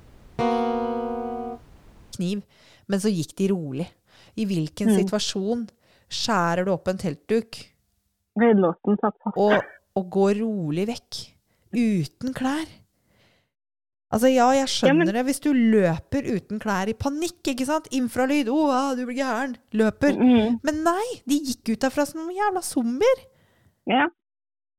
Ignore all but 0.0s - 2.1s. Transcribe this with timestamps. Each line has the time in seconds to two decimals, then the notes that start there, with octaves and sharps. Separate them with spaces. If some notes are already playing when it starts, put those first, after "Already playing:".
0.39 A#3 B3 F#4